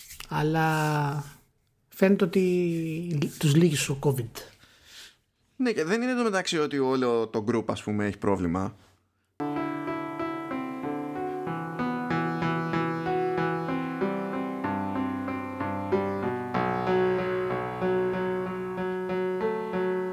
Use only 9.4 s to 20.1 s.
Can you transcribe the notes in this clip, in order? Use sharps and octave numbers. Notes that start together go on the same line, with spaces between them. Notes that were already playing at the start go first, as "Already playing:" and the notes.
Already playing: D3 E4
E4
E4
E4
C4
D3
F#4
E3
B3
E3
E3
E3
F#4
E3
C4
G3
C4
G2
C4
C4
G2
G3
B2
B1
F#3
F#3
B1
F#3
F#3
F#3
F#3
F#3
A3
F#3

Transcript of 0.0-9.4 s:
Αλλά φαίνεται ότι τους λύγει ο COVID. Ναι, και δεν είναι το μεταξύ ότι όλο το group ας πούμε έχει πρόβλημα